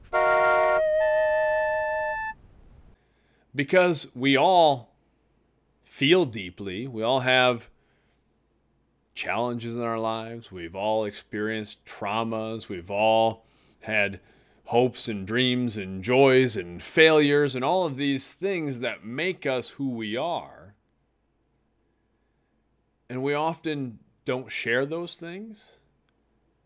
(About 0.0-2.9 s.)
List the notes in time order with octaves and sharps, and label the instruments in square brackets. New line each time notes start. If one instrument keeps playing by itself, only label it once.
[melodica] F#4 A#4 F5 [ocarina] D#5
[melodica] A5